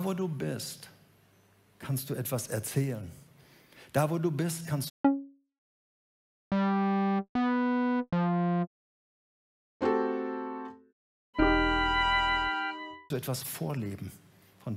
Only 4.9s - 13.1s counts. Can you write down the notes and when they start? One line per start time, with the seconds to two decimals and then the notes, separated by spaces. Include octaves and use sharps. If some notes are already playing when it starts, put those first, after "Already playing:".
5.04 C#4
6.52 G3
7.35 B3
8.12 F3
9.81 A3 C4 F#4 G4 A4
11.38 E1 D#4 G4 G5 B5 F6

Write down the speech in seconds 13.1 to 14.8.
du etwas vorleben von